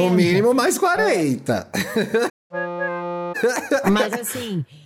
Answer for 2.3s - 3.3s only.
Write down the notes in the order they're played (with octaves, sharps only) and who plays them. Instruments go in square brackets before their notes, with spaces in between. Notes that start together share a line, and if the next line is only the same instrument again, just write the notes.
[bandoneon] F3 [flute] C#5
[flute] C#5
C5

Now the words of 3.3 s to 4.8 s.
Mas assim,